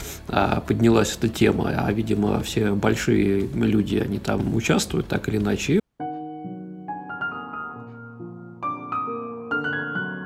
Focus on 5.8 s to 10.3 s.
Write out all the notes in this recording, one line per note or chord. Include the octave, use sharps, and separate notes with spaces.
D#3 F#5
F#3
D4 G#5
F6
F6
A#3 D#6
D#6
A#2
F3
D4 D6
D#6
A#3
D3 F6
F#6
G#6
F#3 F#6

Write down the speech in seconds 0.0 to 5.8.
поднялась эта тема, а, видимо, все большие люди, они там участвуют так или иначе, и